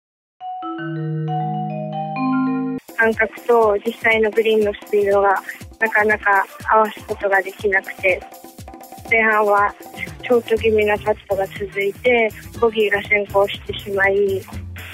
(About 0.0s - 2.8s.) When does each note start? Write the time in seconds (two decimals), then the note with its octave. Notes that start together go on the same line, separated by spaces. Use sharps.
0.41 F#5
0.62 E4
0.78 D#3
0.96 A#4
1.28 F#5
1.40 G#3
1.54 F#5
1.70 D#5
1.93 G5
2.16 C4
2.32 F6
2.47 A#4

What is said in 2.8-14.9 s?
感覚と実際のグリーンのスピードがなかなか合わすことができなくて前半はショート気味なパットが続いてボギーが先行してしまい流